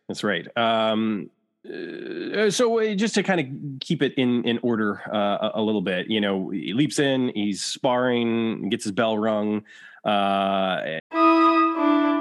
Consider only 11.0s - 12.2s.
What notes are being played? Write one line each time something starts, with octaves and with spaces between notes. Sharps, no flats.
E4 D#6
D4 E4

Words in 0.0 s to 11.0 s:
That's right. Um, uh, so uh, just to kind of keep it in in order uh, a, little bit, you know, he leaps in, he's sparring, gets his bell rung. Uh,